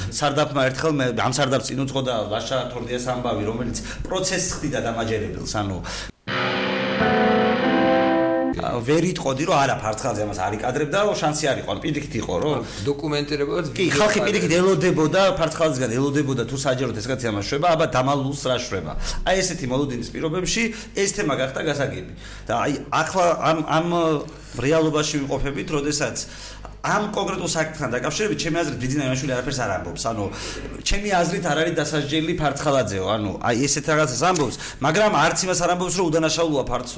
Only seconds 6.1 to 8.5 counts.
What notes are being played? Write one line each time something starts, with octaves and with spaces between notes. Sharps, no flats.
C2 B2
A3 B3
C4 E4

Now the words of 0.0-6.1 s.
სარდაფმა ერთხელ მე ამ სარდაფს წინ უძღოდა ვაშა თორდიას ამბავი რომელიც პროცესს ხდიდა დამაჯერებელს ანუ